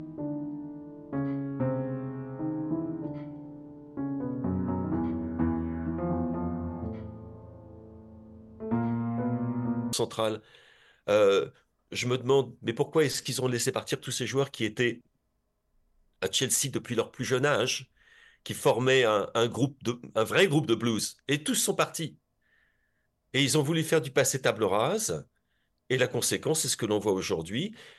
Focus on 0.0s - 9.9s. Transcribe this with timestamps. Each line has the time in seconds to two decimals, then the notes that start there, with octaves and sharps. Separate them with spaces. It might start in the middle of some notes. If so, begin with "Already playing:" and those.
Already playing: D#3 E3 D#4 E4
0.18 D3 D4
1.13 C#3 C#4
1.60 C3 C4
2.39 D#3 D#4
2.71 E3 E4
3.02 D3 D4
3.97 C#3 C#4
4.20 B2 B3
4.44 F#2 F#3
4.68 F#2 F#3
4.83 D#3
4.92 E2 E3
5.39 E2 E3
5.86 E3
5.98 F3
6.10 E2 E3
6.34 F2 F3
6.81 A2 A3
8.60 A3
8.71 A#2 A#3
9.18 B2 B3
9.65 A#2 A#3